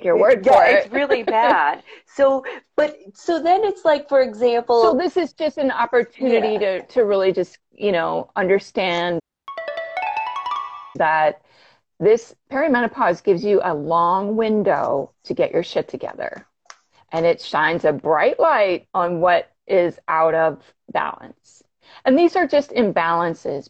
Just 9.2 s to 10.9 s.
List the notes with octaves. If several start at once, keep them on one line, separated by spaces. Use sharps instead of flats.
C#6
E5
D5
E5
F#5
A5
G#5
A5
B5
C#6
B5
D6
C#6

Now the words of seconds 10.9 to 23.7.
that this perimenopause gives you a long window to get your shit together. And it shines a bright light on what is out of balance. And these are just imbalances,